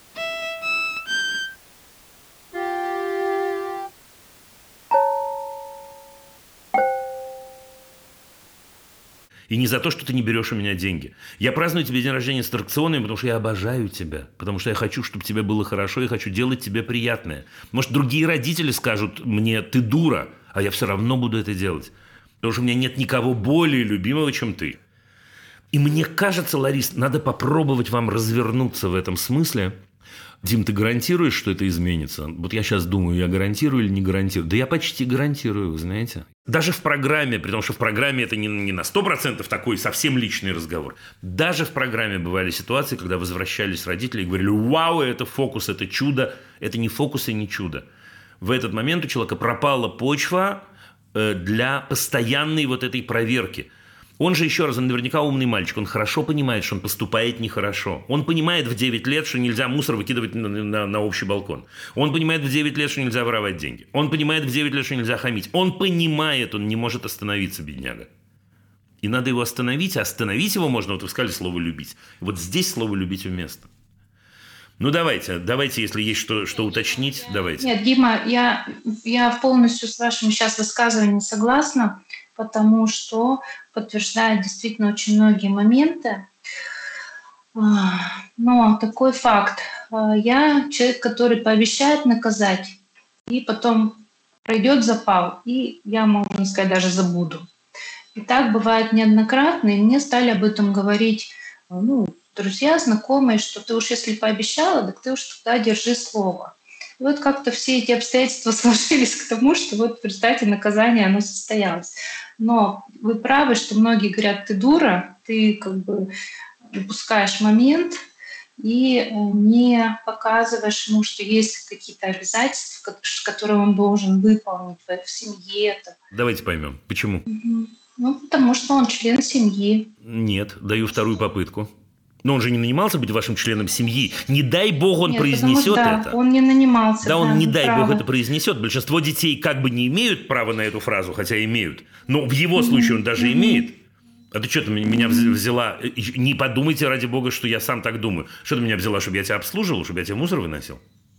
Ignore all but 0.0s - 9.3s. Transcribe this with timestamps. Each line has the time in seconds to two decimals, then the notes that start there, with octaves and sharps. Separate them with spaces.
0.17 E5
0.63 E6
1.08 G6
2.55 F4 G4
4.91 C#5 A5 A#5
6.74 C5 G5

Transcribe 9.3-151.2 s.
И не за то, что ты не берешь у меня деньги. Я праздную тебе день рождения с аттракционами, потому что я обожаю тебя. Потому что я хочу, чтобы тебе было хорошо, я хочу делать тебе приятное. Может, другие родители скажут мне, ты дура, а я все равно буду это делать. Потому что у меня нет никого более любимого, чем ты. И мне кажется, Ларис, надо попробовать вам развернуться в этом смысле– Дим, ты гарантируешь, что это изменится? Вот я сейчас думаю, я гарантирую или не гарантирую? Да я почти гарантирую, вы знаете. Даже в программе, при том, что в программе это не, не на 100% такой совсем личный разговор. Даже в программе бывали ситуации, когда возвращались родители и говорили, вау, это фокус, это чудо. Это не фокус и не чудо. В этот момент у человека пропала почва э, для постоянной вот этой проверки– он же, еще раз, он наверняка умный мальчик, он хорошо понимает, что он поступает нехорошо. Он понимает в 9 лет, что нельзя мусор выкидывать на, на, на общий балкон. Он понимает в 9 лет, что нельзя воровать деньги. Он понимает в 9 лет, что нельзя хамить. Он понимает, он не может остановиться, бедняга. И надо его остановить, а остановить его можно, вот вы сказали слово «любить». Вот здесь слово «любить» уместно. Ну, давайте, давайте, если есть что, что уточнить, давайте. Нет, Дима, я, я полностью с вашим сейчас высказыванием согласна потому что подтверждает действительно очень многие моменты. А, но такой факт. А, я человек, который пообещает наказать, и потом пройдет запал, и я, можно сказать, даже забуду. И так бывает неоднократно, и мне стали об этом говорить ну, друзья, знакомые, что ты уж если пообещала, так ты уж тогда держи слово. Вот как-то все эти обстоятельства сложились к тому, что вот в результате наказания оно состоялось. Но вы правы, что многие говорят, ты дура, ты как бы упускаешь момент и э, не показываешь ему, что есть какие-то обязательства, которые он должен выполнить в семье. Давайте поймем, почему. Ну, потому что он член семьи. Нет, даю вторую попытку. Но он же не нанимался быть вашим членом семьи. Не дай бог он Нет, произнесет что, да, это. Он не нанимался. Да, да он не дай правы. бог это произнесет. Большинство детей как бы не имеют права на эту фразу, хотя имеют. Но в его случае он даже имеет. А ты что ты меня взяла? Не подумайте, ради бога, что я сам так думаю. Что ты меня взяла, чтобы я тебя обслуживал, чтобы я тебе мусор выносил?